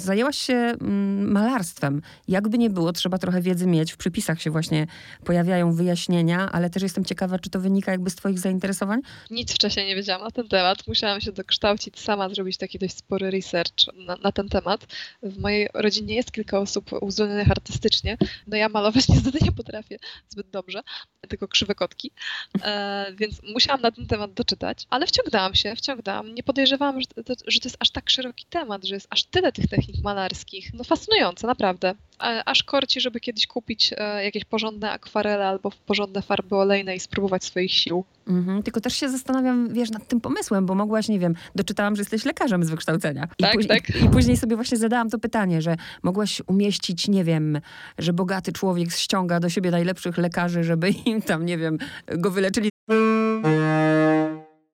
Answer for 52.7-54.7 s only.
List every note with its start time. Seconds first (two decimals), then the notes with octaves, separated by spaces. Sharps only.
52.89 A3
53.44 D#3